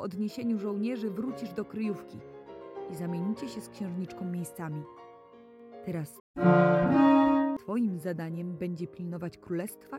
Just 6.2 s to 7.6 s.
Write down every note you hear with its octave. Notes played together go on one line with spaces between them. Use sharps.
D3 F3
C#4 D#4